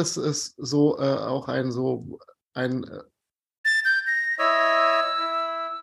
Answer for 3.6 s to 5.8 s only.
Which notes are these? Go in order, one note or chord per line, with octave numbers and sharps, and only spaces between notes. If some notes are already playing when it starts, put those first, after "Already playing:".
A6
G6
A#6
E4 C#5 D#5 E6
E4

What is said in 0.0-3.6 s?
das ist so äh, auch ein so ein äh,